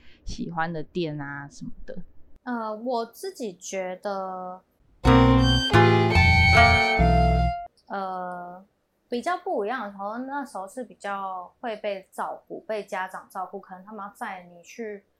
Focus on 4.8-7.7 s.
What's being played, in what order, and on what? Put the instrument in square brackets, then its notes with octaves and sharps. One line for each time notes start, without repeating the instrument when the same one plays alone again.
[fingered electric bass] B1 B2 A#3 [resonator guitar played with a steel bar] G2 F#4 [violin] C4 A#4
[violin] G6
[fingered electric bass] A2 [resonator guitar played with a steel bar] E3 F4 [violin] G4 G#4
[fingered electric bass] D#1 F2 [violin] G5 C#7 [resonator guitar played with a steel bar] A5
[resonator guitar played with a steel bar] F#3 A3 A#3
[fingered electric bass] B1 E3 [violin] F5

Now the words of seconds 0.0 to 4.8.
喜欢的店啊什么的。呃，我自己觉得，